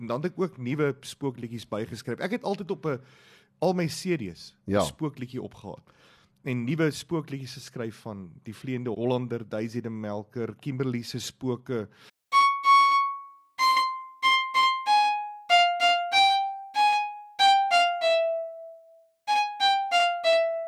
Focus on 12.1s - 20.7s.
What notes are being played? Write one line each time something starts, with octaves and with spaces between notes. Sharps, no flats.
C#6
C#6
C6
C6
C6
G#5
F5
F5
G5
G#5
G5
F5
E5
G#5
G5
F5
E5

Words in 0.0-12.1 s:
En dan het ek ook nuwe spookliedjies bygeskryf. Ek het altyd op 'n al my CD's Ja. spookliedjie opgehaal. En nuwe spookliedjies geskryf van die vleiende Hollander, Daisy de Melker, Kimberley se spooke,